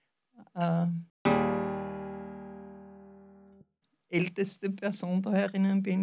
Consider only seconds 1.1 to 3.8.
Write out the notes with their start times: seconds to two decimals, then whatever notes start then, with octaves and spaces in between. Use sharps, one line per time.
1.25 D#2 A#2 G3 G#4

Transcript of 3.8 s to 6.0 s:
älteste Person da herinnen bin.